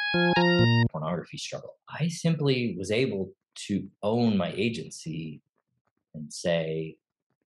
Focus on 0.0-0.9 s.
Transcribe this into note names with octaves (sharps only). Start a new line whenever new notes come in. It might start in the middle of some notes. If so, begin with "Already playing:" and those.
Already playing: G#5
F3
F3 A#5
A#2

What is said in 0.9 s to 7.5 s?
pornography struggle. I simply was able to own my agency and say